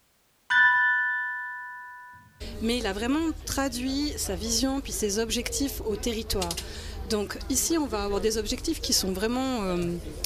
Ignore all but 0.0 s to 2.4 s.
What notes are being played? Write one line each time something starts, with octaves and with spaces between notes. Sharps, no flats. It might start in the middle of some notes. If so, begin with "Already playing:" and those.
B5 F#6 G6 A6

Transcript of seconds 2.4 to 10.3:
mais il a vraiment traduit sa vision puis ses objectifs au territoire. Donc ici, on va avoir des objectifs qui sont vraiment euh,